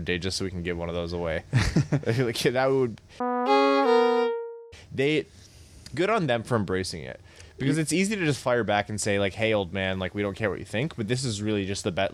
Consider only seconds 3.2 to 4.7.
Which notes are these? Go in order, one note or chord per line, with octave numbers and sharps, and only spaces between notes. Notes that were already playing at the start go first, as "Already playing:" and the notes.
Already playing: B3
C#4 G#4
B3 A#4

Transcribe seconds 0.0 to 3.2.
day just so we can give one of those away. like that would